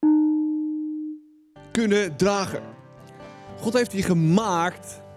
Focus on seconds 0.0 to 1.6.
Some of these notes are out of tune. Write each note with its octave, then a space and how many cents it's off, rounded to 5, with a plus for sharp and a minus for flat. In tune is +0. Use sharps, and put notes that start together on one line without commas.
D#4 -25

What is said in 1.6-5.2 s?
kunnen dragen. God heeft je gemaakt